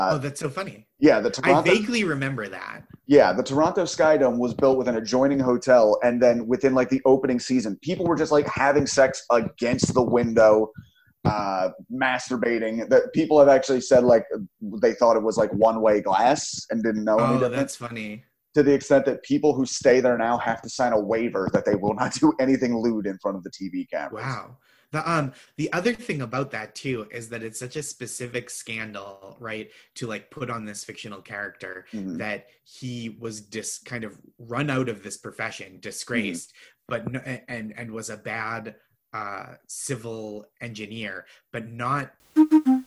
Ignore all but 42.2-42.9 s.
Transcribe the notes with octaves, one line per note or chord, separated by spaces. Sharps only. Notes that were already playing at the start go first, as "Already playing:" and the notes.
D#4
D#4
C4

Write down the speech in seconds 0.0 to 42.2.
Uh, that's so funny yeah, the i vaguely remember that yeah, the Toronto Sky Dome was built with an adjoining hotel, and then within like the opening season, people were just like having sex against the window, uh, masturbating. That people have actually said like they thought it was like one way glass and didn't know oh that's funny to the extent that people who stay there now have to sign a waiver that they will not do anything lewd in front of the TV cameras. Wow. The um the other thing about that too is that it's such a specific scandal, right? To like put on this fictional character Mhm. that he was just kind of run out of this profession, disgraced, but no, and and was a bad uh civil engineer but not